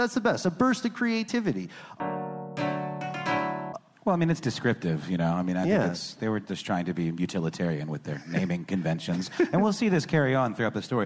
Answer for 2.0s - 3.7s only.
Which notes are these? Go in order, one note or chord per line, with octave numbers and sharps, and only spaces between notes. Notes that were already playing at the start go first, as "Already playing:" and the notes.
Already playing: D3 F#3 A3 A#3
D3 F#3 A3
F#4
F4
D3 F#3 A3 E4